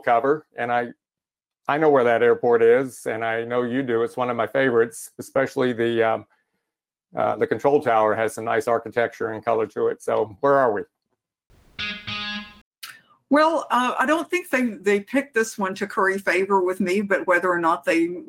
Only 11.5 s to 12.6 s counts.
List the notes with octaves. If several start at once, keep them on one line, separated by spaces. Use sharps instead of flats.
G#3
G#3